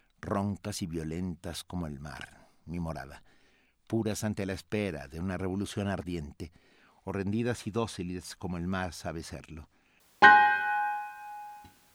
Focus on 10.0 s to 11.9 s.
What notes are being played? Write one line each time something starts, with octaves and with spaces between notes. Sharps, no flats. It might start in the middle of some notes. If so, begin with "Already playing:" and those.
G#5 C6 F#6 G6 A#6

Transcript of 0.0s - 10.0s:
roncas y violentas como el mar, mi morada, puras ante la espera de una revolución ardiente, o rendidas y dóciles como el mar sabe serlo,